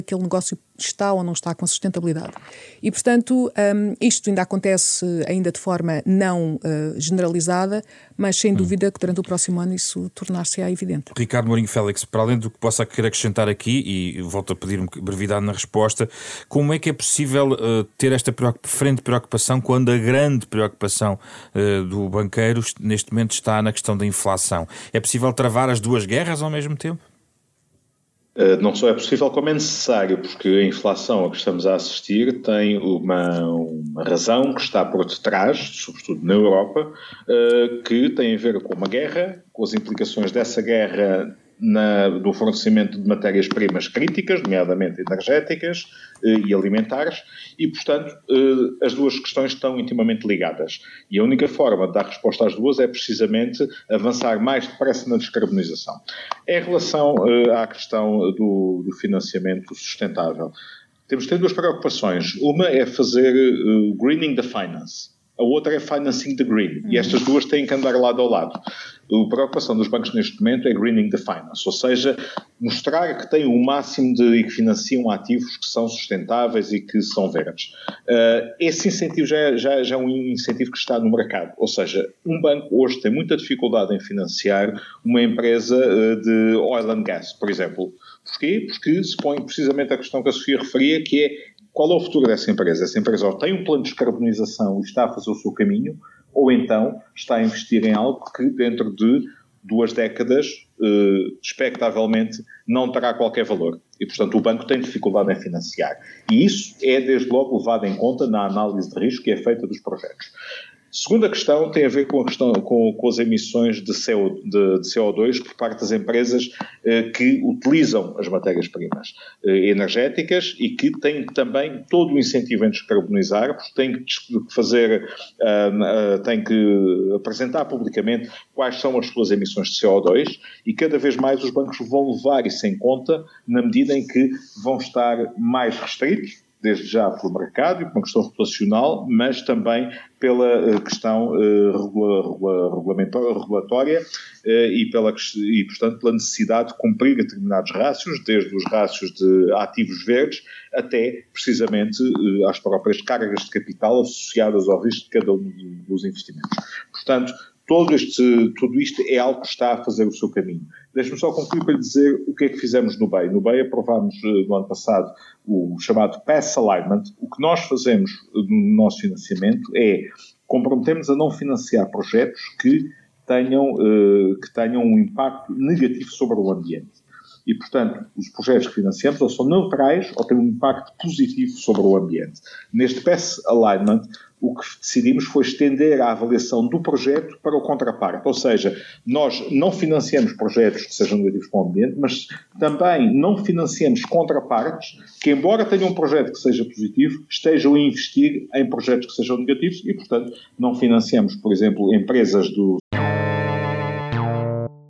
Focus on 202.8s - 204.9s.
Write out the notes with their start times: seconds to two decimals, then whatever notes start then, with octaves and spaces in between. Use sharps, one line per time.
202.93 G#2 D3
204.12 A#2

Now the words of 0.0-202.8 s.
aquele negócio está ou não está com sustentabilidade. E, portanto, um, isto ainda acontece ainda de forma não uh, generalizada, mas sem hum. dúvida que durante o próximo ano isso tornar-se-á evidente. Ricardo Mourinho Félix, para além do que possa querer acrescentar aqui, e volto a pedir brevidade na resposta, como é que é possível uh, ter esta frente de preocupação quando a grande preocupação uh, do banqueiro neste momento está na questão da inflação? É possível travar as duas guerras ao mesmo tempo? Eh, não só é possível, como é necessário, porque a inflação a que estamos a assistir tem uma, uma razão que está por detrás, sobretudo na Europa, eh, que tem a ver com uma guerra, com as implicações dessa guerra na, do fornecimento de matérias-primas críticas, nomeadamente energéticas eh, e alimentares, e, portanto, eh, as duas questões estão intimamente ligadas. E a única forma de dar resposta às duas é precisamente avançar mais depressa na descarbonização. Em relação eh, à questão do, do financiamento sustentável, temos de ter duas preocupações. Uma é fazer uh, greening the finance a outra é financing the green. Uhum. E estas duas têm que andar lado ao lado. A preocupação dos bancos neste momento é greening the finance, ou seja, mostrar que têm o máximo de e que financiam ativos que são sustentáveis e que são verdes. Uh, esse incentivo já é, já, já é um incentivo que está no mercado, ou seja, um banco hoje tem muita dificuldade em financiar uma empresa uh, de oil and gas, por exemplo. Porquê? Porque se põe precisamente a questão que a Sofia referia, que é qual é o futuro dessa empresa? Essa empresa ou tem um plano de descarbonização e está a fazer o seu caminho, ou então está a investir em algo que dentro de duas décadas, eh, expectavelmente, não terá qualquer valor. E, portanto, o banco tem dificuldade em financiar. E isso é, desde logo, levado em conta na análise de risco que é feita dos projetos. Segunda questão tem a ver com, a questão, com, com as emissões de, CO, de, de, CO2 por parte das empresas eh, que utilizam as matérias-primas eh, energéticas e que têm também todo o incentivo em descarbonizar, porque têm que fazer, uh, uh, têm que apresentar publicamente quais são as suas emissões de CO2 e cada vez mais os bancos vão levar isso em conta na medida em que vão estar mais restritos desde já pelo mercado e por uma questão reputacional, mas também pela eh, questão uh, regulatória uh, e, pela, e, portanto, pela necessidade de cumprir determinados rácios, desde os rácios de ativos verdes até, precisamente, às próprias cargas de capital associadas ao risco de cada um dos investimentos. Portanto, todo este, tudo isto é algo que está a fazer o seu caminho. Deixe-me só concluir para lhe dizer o que é que fizemos no BEI. No BEI aprovámos no ano passado o chamado Pass Alignment. O que nós fazemos no nosso financiamento é comprometemos a não financiar projetos que tenham, que tenham um impacto negativo sobre o ambiente. E, portanto, os projetos que financiamos ou são neutrais ou têm um impacto positivo sobre o ambiente. Neste Pass Alignment, o que decidimos foi estender a avaliação do projeto para o contraparte. Ou seja, nós não financiamos projetos que sejam negativos para o ambiente, mas também não financiamos contrapartes que, embora tenham um projeto que seja positivo, estejam a investir em projetos que sejam negativos e, portanto, não financiamos, por exemplo, empresas do